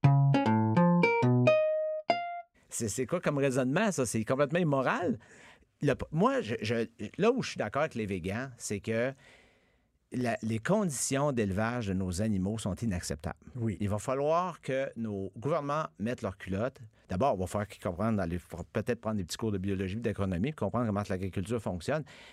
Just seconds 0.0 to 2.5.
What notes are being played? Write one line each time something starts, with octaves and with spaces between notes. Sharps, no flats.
C#3
C#4
A2
F3
A#4
B2
D#5
F5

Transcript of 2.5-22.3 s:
C'est c'est quoi comme raisonnement, ça? C'est complètement immoral. Le- moi, je- je- là où je suis d'accord avec les végans, c'est que la- les conditions d'élevage de nos animaux sont inacceptables. Oui. Il va falloir que nos gouvernements mettent leurs culottes. D'abord, il va falloir qu'ils comprennent, peut-être prendre des petits cours de biologie, d'économie, comprendre comment l'agriculture fonctionne.